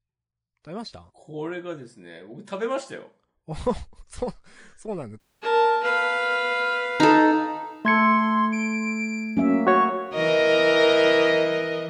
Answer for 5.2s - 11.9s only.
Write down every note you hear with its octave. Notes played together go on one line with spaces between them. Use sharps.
A#4 A5
B4 F5
D#4 A4
A3 A4 C6 G#6 C#7
D7
F#3 A#3 C#4 E5
F#4 C#5 C#6
E3 A#4 D#5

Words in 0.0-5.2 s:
食べました？これがですね、僕食べましたよ。おそう、そうなんだ。